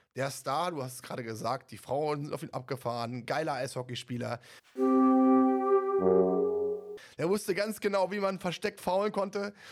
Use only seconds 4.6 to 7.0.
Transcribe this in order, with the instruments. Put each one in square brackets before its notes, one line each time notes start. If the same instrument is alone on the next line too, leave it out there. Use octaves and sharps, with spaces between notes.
[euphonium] C4 [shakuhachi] G4
[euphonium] F#2
G#4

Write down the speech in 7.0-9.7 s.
Der wusste ganz genau, wie man versteckt faulen konnte.